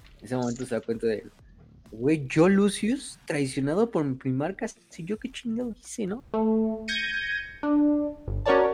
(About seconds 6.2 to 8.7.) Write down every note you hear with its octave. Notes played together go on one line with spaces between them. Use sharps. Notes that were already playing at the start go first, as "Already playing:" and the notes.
A3
G6 G#6 A#6 C#7 D#7
D4
G1
C#4 F#4 A#4 C#5 D5 A5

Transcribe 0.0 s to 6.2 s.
en ese momento se da cuenta de, güey, yo Lucius, traicionado por mi primarca, si yo qué chingado hice, ¿no?